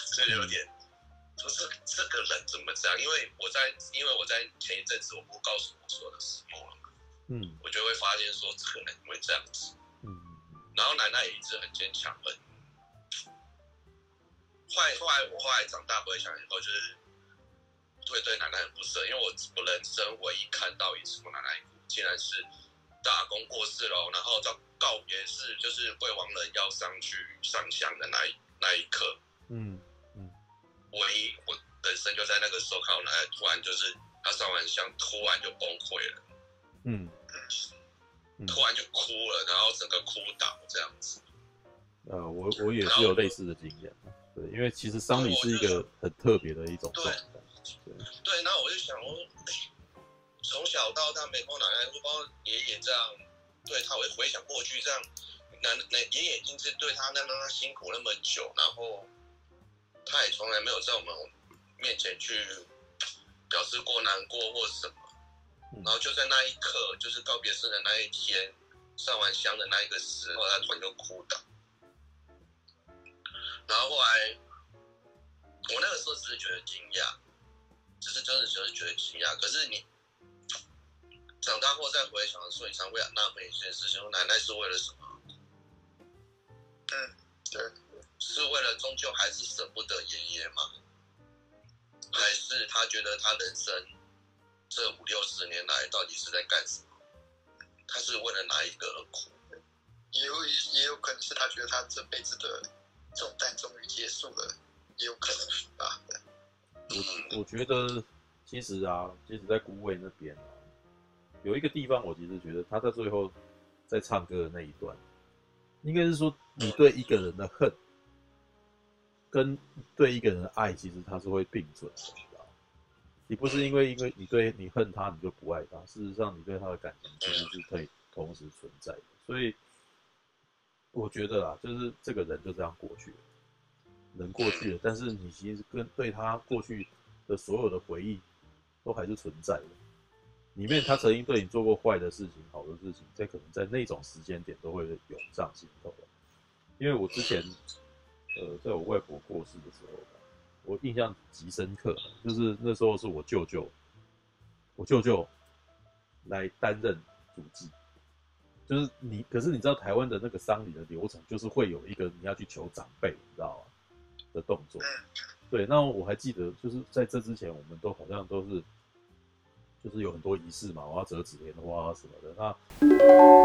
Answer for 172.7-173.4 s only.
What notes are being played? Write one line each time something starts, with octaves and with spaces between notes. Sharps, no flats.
D4
F#4
C#5
F#5
A5